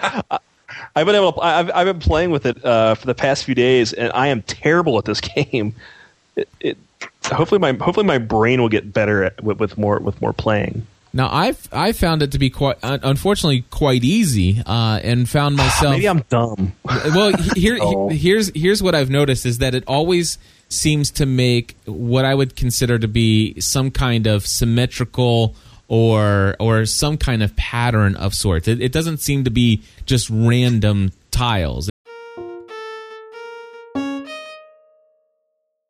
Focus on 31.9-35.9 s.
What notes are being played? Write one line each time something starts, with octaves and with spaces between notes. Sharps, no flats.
A#4
F4
A4
A#4
C#4 C#5
D#5